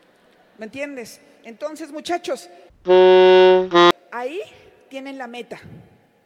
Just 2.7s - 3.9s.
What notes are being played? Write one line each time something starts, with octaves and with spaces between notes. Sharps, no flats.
F#3
F3